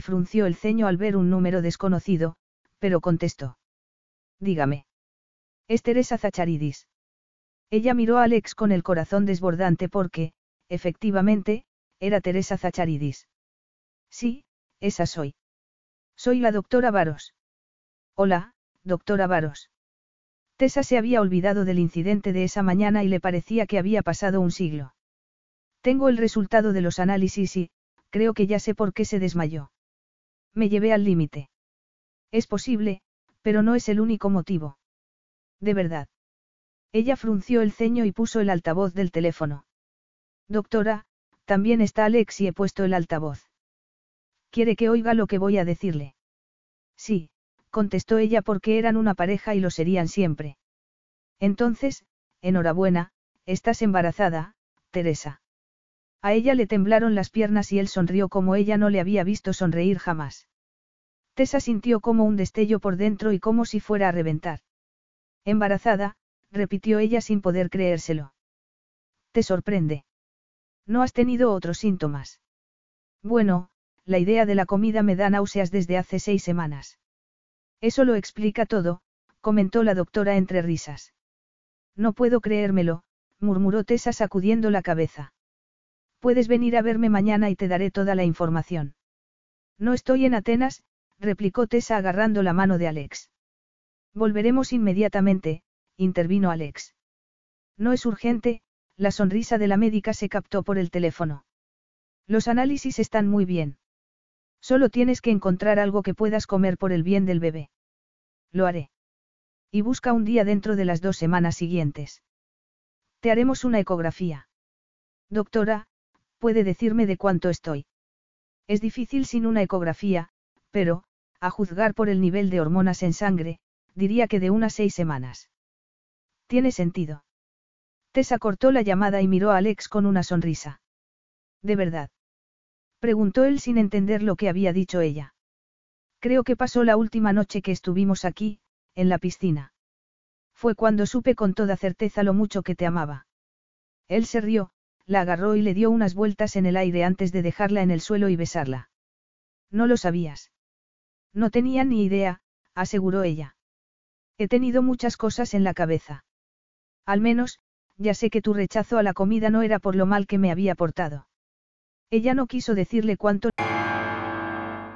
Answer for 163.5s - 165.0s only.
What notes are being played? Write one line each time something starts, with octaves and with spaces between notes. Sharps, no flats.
G1 A2 F4 G#5 C7 D7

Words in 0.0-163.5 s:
frunció el ceño al ver un número desconocido, pero contestó. Dígame. Es Teresa Zacharidis. Ella miró a Alex con el corazón desbordante porque, efectivamente, era Teresa Zacharidis. Sí, esa soy. Soy la doctora Varos. Hola, doctora Varos. Tessa se había olvidado del incidente de esa mañana y le parecía que había pasado un siglo. Tengo el resultado de los análisis y, creo que ya sé por qué se desmayó. Me llevé al límite. Es posible, pero no es el único motivo. De verdad. Ella frunció el ceño y puso el altavoz del teléfono. Doctora, también está Alex y he puesto el altavoz. ¿Quiere que oiga lo que voy a decirle? Sí, contestó ella porque eran una pareja y lo serían siempre. Entonces, enhorabuena, estás embarazada, Teresa. A ella le temblaron las piernas y él sonrió como ella no le había visto sonreír jamás. Tessa sintió como un destello por dentro y como si fuera a reventar. Embarazada, repitió ella sin poder creérselo. ¿Te sorprende? ¿No has tenido otros síntomas? Bueno, la idea de la comida me da náuseas desde hace seis semanas. Eso lo explica todo, comentó la doctora entre risas. No puedo creérmelo, murmuró Tessa sacudiendo la cabeza. Puedes venir a verme mañana y te daré toda la información. No estoy en Atenas, replicó Tessa agarrando la mano de Alex. Volveremos inmediatamente, intervino Alex. No es urgente, la sonrisa de la médica se captó por el teléfono. Los análisis están muy bien. Solo tienes que encontrar algo que puedas comer por el bien del bebé. Lo haré. Y busca un día dentro de las dos semanas siguientes. Te haremos una ecografía. Doctora, puede decirme de cuánto estoy. Es difícil sin una ecografía, pero, a juzgar por el nivel de hormonas en sangre, diría que de unas seis semanas. Tiene sentido. Tessa cortó la llamada y miró a Alex con una sonrisa. ¿De verdad? Preguntó él sin entender lo que había dicho ella. Creo que pasó la última noche que estuvimos aquí, en la piscina. Fue cuando supe con toda certeza lo mucho que te amaba. Él se rió, la agarró y le dio unas vueltas en el aire antes de dejarla en el suelo y besarla. No lo sabías. No tenía ni idea, aseguró ella. He tenido muchas cosas en la cabeza. Al menos, ya sé que tu rechazo a la comida no era por lo mal que me había portado. Ella no quiso decirle cuánto